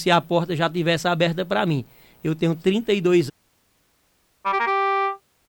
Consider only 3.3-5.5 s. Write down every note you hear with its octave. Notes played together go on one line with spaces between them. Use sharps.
G3
G4
A#3
G4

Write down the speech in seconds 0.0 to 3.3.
se a porta já tivesse aberta para mim. Eu tenho 32